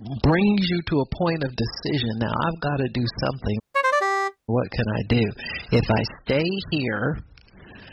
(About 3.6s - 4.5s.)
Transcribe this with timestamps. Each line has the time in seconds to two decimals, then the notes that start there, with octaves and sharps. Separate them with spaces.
3.75 C#5
3.84 C5
3.92 D5
4.01 G4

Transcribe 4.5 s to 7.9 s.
What can I do? If I stay here,